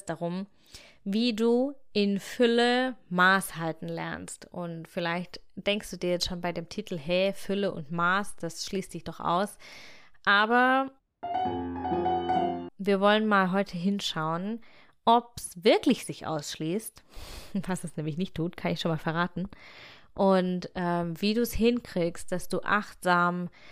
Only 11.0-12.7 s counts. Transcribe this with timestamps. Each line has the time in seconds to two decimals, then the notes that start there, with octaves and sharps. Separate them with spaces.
11.23 F5
11.34 F#5
11.45 F2 G#5
11.76 G#5
11.84 F#5
11.91 F3 G#5
12.05 F#5
12.29 F#5
12.35 F3 F5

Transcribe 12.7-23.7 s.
wir wollen mal heute hinschauen, ob es wirklich sich ausschließt, was es nämlich nicht tut, kann ich schon mal verraten. Und ähm, wie du es hinkriegst, dass du achtsam